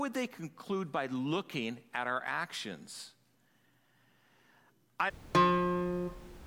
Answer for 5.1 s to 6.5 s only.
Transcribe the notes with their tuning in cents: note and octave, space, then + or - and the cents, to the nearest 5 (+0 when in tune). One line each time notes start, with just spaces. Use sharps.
F3 +30